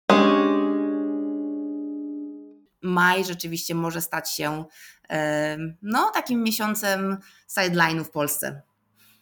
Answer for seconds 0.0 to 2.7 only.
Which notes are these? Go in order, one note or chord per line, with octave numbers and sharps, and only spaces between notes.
G#3 C#4 D4 G4 C#5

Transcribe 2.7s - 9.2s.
maj rzeczywiście może stać się no, takim miesiącem sideline'u w Polsce.